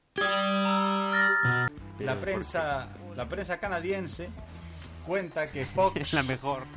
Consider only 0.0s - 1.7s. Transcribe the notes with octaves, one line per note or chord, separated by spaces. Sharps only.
G4 D5 D#6 G#6
A#5 E6
F6 A6 A#6
B2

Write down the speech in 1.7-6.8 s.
La ¿por prensa, la prensa canadiense cuenta que Fox Es la mejor.